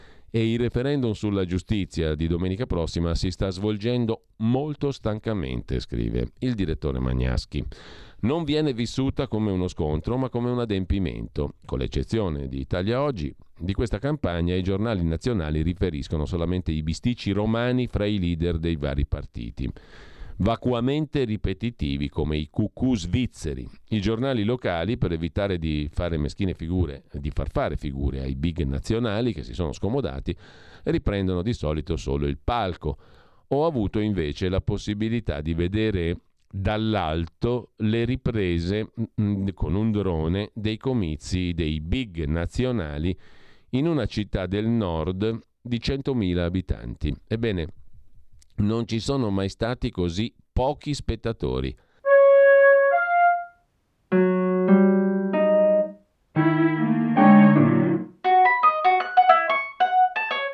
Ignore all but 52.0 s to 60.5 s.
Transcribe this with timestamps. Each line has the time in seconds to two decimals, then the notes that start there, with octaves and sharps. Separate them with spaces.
52.07 C#5
52.92 F5
54.12 F#3
54.68 G3
55.33 D#4
56.36 D#3 E4
56.78 A3 A#3
57.17 D3 G#3 D4 D#4 C#5 G5
57.56 A#2 D#3 F#3 D4 E4
58.24 F#4
58.45 B5
58.63 D#5
58.85 F#4
59.00 F#6
59.17 F#5
59.29 E4
59.50 C#6
59.80 F#5
60.16 A5
60.31 C#5